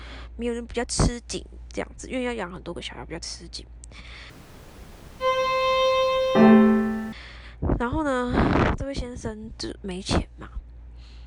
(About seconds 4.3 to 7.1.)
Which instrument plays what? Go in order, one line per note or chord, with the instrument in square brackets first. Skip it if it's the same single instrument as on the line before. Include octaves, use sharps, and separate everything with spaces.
[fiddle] C5
[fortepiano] A3 G4